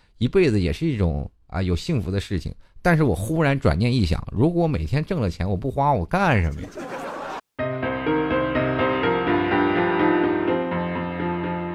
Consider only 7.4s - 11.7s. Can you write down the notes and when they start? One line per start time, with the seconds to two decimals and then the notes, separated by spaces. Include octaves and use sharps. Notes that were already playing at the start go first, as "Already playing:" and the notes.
7.59 C3 D#5
7.82 C2 C5
8.06 D#3 A#4
8.30 C2 C5
8.55 C3 D#5
8.79 C2 C5
9.03 F3 A#4
9.27 G2 F4
9.51 G2 G4
9.75 F3 F4
9.99 F3 D#4
10.23 G2 D#4
10.48 F3 C4
10.71 F2
10.95 F2
11.20 F3
11.44 F3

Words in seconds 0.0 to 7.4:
一辈子也是一种啊有幸福的事情。但是我忽然转念一想，如果每天挣了钱我不花，我干什么呀？